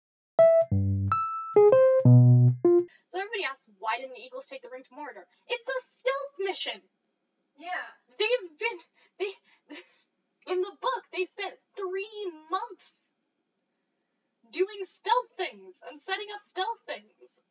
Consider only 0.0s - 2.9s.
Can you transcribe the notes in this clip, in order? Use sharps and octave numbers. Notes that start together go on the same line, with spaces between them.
E5
G2
E6
G#4
C5
B2
F4